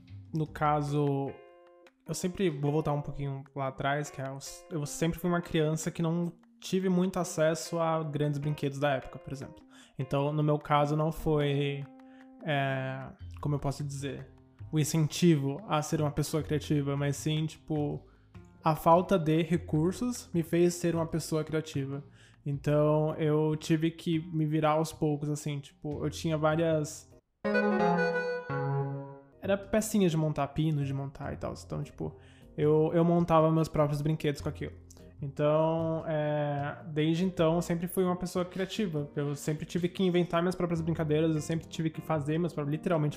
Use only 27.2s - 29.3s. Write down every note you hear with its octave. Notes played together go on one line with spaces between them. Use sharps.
G#3 C#5
B4
G#4
F#4
F3 G#4
B4
B4
C#3 B4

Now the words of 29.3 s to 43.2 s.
Era pecinhas de montar, pinos de montar e tal. Então, tipo, eu, eu montava meus próprios brinquedos com aquilo. Então, é, desde então, eu sempre fui uma pessoa criativa. Eu sempre tive que inventar minhas próprias brincadeiras, eu sempre tive que fazer, meus, literalmente